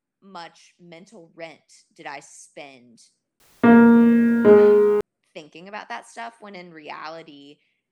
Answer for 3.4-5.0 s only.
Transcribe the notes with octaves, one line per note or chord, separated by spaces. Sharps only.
A#3
G#3